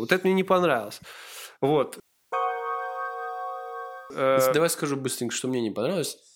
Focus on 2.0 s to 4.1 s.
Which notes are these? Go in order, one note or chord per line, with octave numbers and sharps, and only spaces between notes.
A#4 C5 F#5 C#6 D#6 G6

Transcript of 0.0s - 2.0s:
Вот это мне не понравилось. Вот.